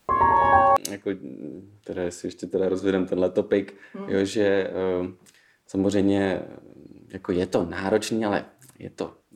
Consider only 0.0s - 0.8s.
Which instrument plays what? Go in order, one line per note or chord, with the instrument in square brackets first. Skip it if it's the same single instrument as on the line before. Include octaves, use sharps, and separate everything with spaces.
[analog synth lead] C#5 [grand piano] C6
[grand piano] A#5
[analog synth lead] C#5 [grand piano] A5
[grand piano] G#5
G5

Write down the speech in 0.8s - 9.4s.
jako, teda jestli ještě teda rozvědem tenhle topik, hmm. jo, že eh, samozřejmě jako je to náročný, ale je to,